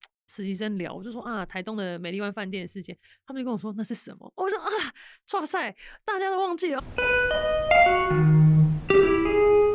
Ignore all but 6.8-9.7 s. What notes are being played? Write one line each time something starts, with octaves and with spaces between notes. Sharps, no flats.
B4
D#5
F5
F#4
D#3
G4
E4
G#4